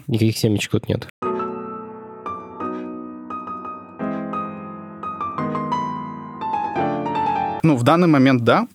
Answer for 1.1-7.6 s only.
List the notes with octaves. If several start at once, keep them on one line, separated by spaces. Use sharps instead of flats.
B2 F#3 A3 D#6
E6
D6
F#3 B3 D#4 D#6
D#6
D#6
D#6
E3 G#3 C4 E4
D#6
D#6
D6
D#3 G#3 B3 C6
C6
B5
A5
G#5
G#5
C#3 F3 A3 D4 G5
A#5
A5
G#5
G5